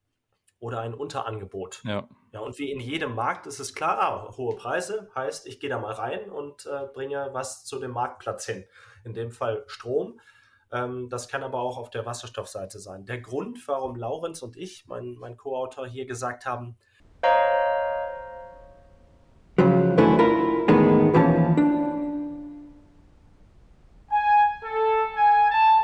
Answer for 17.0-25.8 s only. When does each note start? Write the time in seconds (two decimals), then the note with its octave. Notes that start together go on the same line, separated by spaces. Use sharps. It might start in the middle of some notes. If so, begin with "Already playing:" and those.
17.23 C5 C#5 D#5 F5 A#5
19.58 C#3 F3 F#3
19.98 F#2 D3 E3 A3 C#4 E4
20.19 E4 F4 A#4
20.68 E2 A2 D#3 G#3 B3
21.14 D#2 E3 F3 C#4 A5
21.57 D4
24.12 G#5
24.63 A4
25.17 G#5
25.51 A5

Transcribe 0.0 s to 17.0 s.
oder ein Unterangebot. Ja. ja. Und wie in jedem Markt ist es klar, ah, hohe Preise heißt, ich gehe da mal rein und äh, bringe was zu dem Marktplatz hin. In dem Fall Strom. Ähm, das kann aber auch auf der Wasserstoffseite sein. Der Grund, warum Laurenz und ich, mein, mein Co-Autor, hier gesagt haben,